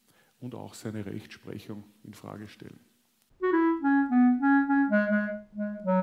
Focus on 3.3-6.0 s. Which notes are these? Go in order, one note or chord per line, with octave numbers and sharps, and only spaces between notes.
F#4
E4
C#4
B3
C#4
C#4
G#3
G#3
G#3
F#3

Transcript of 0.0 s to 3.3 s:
und auch seine Rechtsprechung in Frage stellen.